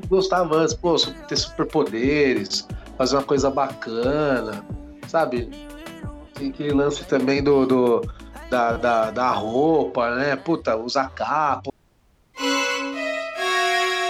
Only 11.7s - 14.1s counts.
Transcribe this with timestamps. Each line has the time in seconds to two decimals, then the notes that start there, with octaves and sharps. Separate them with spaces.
12.38 C#4 B4 C6 E6 F#6 C#7
12.94 D#5 E5
13.37 F#4 F5 E6 G#6 A#6 D7